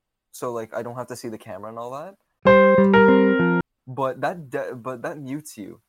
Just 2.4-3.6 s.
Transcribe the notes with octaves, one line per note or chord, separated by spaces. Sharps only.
G3 C5
G3
A#4
C4
F3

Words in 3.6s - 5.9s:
But that, de- but that mutes you.